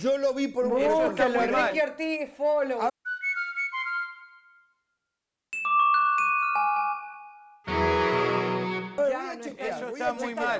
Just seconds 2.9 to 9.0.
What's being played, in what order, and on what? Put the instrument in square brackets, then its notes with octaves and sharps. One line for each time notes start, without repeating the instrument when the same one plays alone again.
[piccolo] F#6
C#7
F6
C#7
C6
F6
[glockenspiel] E7
D6
C#6
F#6
D#7
F6
G#5
G#5
[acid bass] E2 [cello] E3 A#4 [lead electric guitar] F#3 [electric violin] G#4
[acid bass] B2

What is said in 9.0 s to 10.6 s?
ya, eso está muy mal.